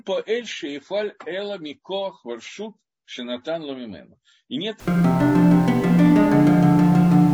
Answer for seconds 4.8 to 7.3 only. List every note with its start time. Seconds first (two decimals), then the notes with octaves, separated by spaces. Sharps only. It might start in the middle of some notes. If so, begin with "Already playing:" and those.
4.88 F3
5.04 C3
5.20 D4
5.35 F3
5.51 C3
5.68 B3
5.84 F3
5.99 D4
6.16 G#3
6.31 D3
6.47 F3
6.62 D3
6.79 F3
6.95 F3
7.11 D3